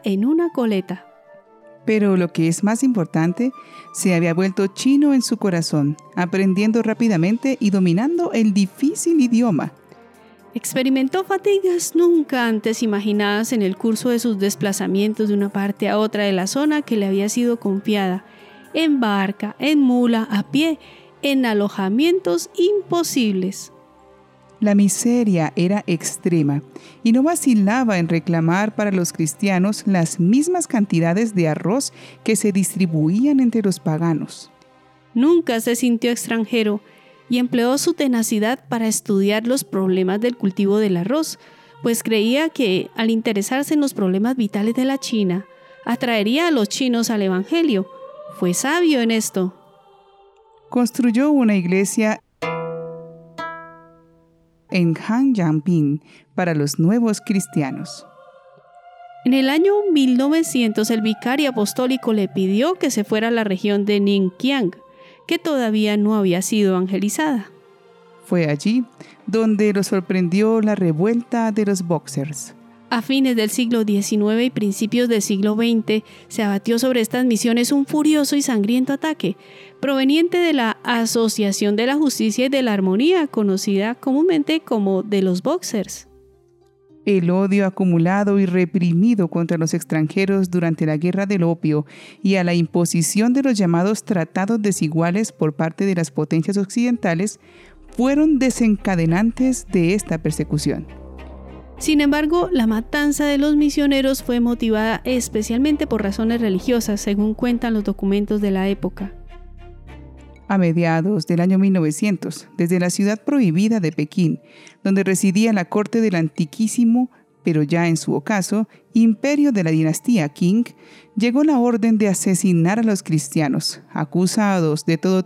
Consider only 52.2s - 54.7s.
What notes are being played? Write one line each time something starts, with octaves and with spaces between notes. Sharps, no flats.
E3 B3 F4
E4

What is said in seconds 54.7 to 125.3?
en Hangyangping para los nuevos cristianos. En el año 1900 el vicario apostólico le pidió que se fuera a la región de Ningqiang, que todavía no había sido evangelizada. Fue allí donde lo sorprendió la revuelta de los boxers. A fines del siglo XIX y principios del siglo XX se abatió sobre estas misiones un furioso y sangriento ataque, proveniente de la Asociación de la Justicia y de la Armonía, conocida comúnmente como de los Boxers. El odio acumulado y reprimido contra los extranjeros durante la guerra del opio y a la imposición de los llamados tratados desiguales por parte de las potencias occidentales fueron desencadenantes de esta persecución. Sin embargo, la matanza de los misioneros fue motivada especialmente por razones religiosas, según cuentan los documentos de la época. A mediados del año 1900, desde la ciudad prohibida de Pekín, donde residía la corte del antiquísimo, pero ya en su ocaso, imperio de la dinastía Qing, llegó la orden de asesinar a los cristianos, acusados de todo